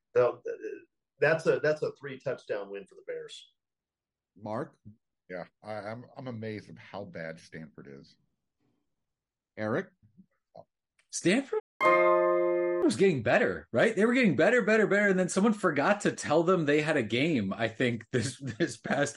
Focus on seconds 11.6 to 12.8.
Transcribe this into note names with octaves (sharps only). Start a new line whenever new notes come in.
F3 D#5 C6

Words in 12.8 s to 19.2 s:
was getting better, right? They were getting better, better, better, and then someone forgot to tell them they had a game. I think this this past